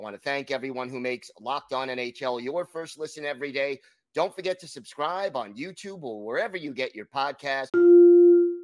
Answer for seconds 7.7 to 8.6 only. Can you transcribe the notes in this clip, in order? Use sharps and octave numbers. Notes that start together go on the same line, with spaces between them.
F4